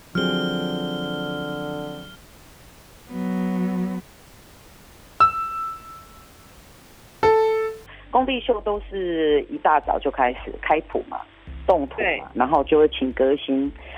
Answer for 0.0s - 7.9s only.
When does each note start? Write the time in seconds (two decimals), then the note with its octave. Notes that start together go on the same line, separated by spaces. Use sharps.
0.15 D3 F3 F#3 C4 G#4 F6 G7
3.09 F#3 B3
5.20 E6
7.23 A4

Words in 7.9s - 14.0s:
工地秀都是一大早就开始开谱嘛，动谱嘛，然后就会请歌星。